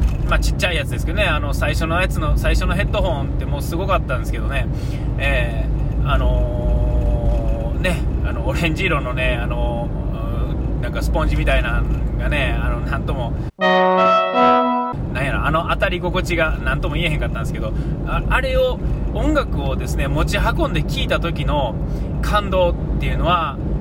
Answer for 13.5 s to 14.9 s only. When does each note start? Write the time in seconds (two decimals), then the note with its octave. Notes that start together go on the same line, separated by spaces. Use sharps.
13.61 F#3 D#5
13.98 E5
14.34 B3 E5